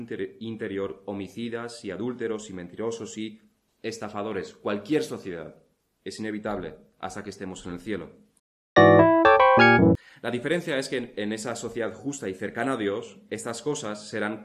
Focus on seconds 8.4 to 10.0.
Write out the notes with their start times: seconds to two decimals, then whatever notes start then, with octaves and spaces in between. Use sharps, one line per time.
8.76 G#2 E3 F#4 D5 A#6
8.99 E4
9.25 A4 C#5 G5 A5 D6
9.39 C5 G5 B5 C#6
9.57 A#2 G4 G#5 F6 G#6 C#7
9.78 F#2 A2 E3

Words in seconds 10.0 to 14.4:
La diferencia es que en, esa sociedad justa y cercana a Dios, estas cosas serán